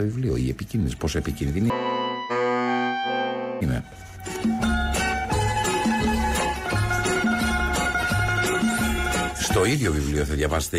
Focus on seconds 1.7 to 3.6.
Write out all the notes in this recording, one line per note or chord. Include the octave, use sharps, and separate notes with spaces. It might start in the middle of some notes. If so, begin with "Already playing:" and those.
Already playing: B2 A3 C4 B5
B2 B3
G5
B2 A3 C4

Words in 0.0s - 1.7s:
βιβλίο. Η επικίνδυνη, πόσο επικίνδυνη